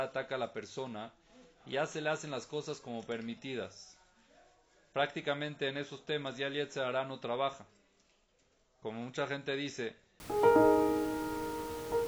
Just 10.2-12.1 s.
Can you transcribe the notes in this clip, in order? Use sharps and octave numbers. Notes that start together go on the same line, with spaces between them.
G#4
A#4
D#4 G#4
A#4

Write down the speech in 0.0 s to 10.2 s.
ataca a la persona, ya se le hacen las cosas como permitidas. Prácticamente en esos temas ya el Yetzirah no trabaja. Como mucha gente dice,